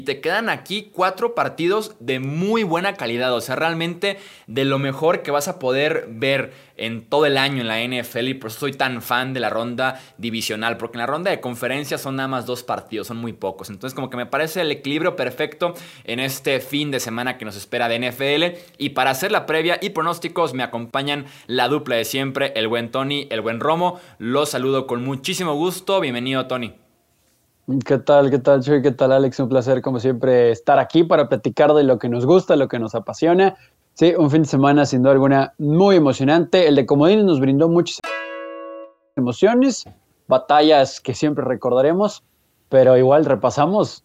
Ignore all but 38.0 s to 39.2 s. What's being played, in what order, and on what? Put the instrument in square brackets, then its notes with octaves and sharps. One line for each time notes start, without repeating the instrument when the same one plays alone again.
[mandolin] E4 B4 C#5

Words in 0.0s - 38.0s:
te quedan aquí cuatro partidos de muy buena calidad, o sea, realmente de lo mejor que vas a poder ver en todo el año en la NFL y por eso soy tan fan de la ronda divisional, porque en la ronda de conferencia son nada más dos partidos, son muy pocos. Entonces como que me parece el equilibrio perfecto en este fin de semana que nos espera de NFL. Y para hacer la previa y pronósticos me acompañan la dupla de siempre, el buen Tony, el buen Romo. Los saludo con muchísimo gusto. Bienvenido Tony. ¿Qué tal? ¿Qué tal, Chuy? ¿Qué tal, Alex? Un placer, como siempre, estar aquí para platicar de lo que nos gusta, lo que nos apasiona. Sí, un fin de semana sin duda alguna muy emocionante. El de Comodines nos brindó muchas